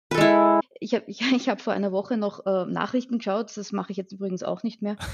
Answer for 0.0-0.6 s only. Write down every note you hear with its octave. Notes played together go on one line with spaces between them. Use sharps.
G#3 E4 A4 B4